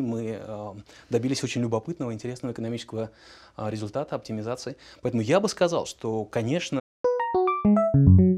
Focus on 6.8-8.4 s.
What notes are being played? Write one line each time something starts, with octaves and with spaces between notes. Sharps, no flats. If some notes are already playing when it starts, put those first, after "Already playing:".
B4
A#5
F#4
D6
G#3
E5
C#3
F#2
F#3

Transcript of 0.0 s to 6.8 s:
мы а, добились очень любопытного, интересного экономического а, результата оптимизации. Поэтому я бы сказал, что, конечно,